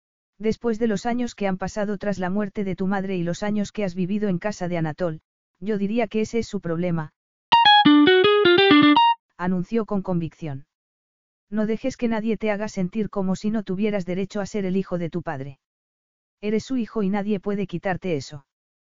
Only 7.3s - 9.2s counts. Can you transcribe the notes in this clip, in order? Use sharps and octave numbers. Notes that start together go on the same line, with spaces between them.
A#5
G#5
D4
F#4
G#4
F4
G4
D4
D4
A#5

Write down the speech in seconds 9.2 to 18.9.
anunció con convicción. No dejes que nadie te haga sentir como si no tuvieras derecho a ser el hijo de tu padre. Eres su hijo y nadie puede quitarte eso.